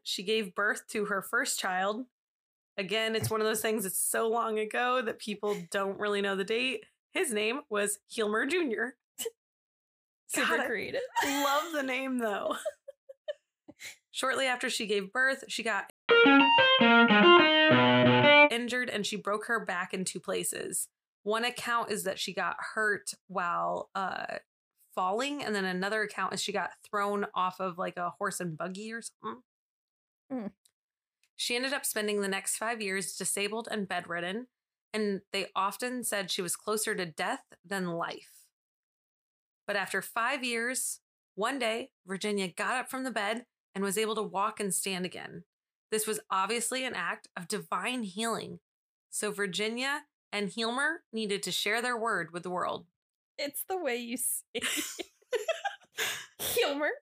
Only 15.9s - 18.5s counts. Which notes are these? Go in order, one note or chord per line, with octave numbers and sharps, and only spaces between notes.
A#4
C#4
A#5
C5
A#3
G#3
F4
D#4
B2
B2
D4